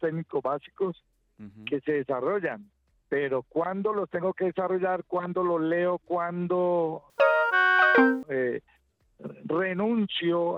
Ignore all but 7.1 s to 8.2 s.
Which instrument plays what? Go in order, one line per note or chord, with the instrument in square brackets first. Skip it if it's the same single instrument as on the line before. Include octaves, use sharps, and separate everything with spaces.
[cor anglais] A#4 [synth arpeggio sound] C#5 D#6 [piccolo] D#5
[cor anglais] F#4 [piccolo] G6
[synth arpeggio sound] D#5 F#5
C4 A#4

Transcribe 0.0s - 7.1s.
técnicos básicos que se desarrollan, pero cuando los tengo que desarrollar, cuando los leo, cuando